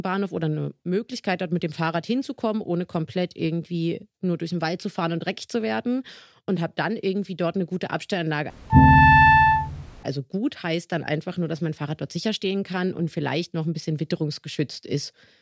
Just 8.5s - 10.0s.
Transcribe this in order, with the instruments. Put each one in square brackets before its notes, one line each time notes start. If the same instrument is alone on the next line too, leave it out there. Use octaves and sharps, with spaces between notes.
[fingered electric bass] F1 D2 C4 [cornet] A5